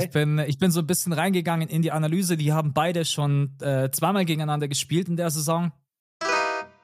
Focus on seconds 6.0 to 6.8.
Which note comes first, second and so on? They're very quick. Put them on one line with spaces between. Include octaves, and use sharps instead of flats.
E4 G4 B4 D#4 F5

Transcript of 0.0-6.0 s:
ich bin, ich bin so ein bisschen reingegangen in die Analyse. Die haben beide schon äh, zweimal gegeneinander gespielt in der Saison.